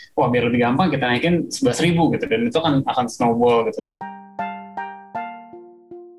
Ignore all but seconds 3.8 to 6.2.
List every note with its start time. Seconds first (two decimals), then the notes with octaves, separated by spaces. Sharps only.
4.01 G3 G5 A#5
4.39 G3 F5 A5
4.77 G4 G5 A#5
5.15 A#3 F5 A5
5.53 F4
5.91 F4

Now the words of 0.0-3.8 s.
wah biar lebih gampang kita naikin sebelas ribu gitu dan itu kan akan snowball gitu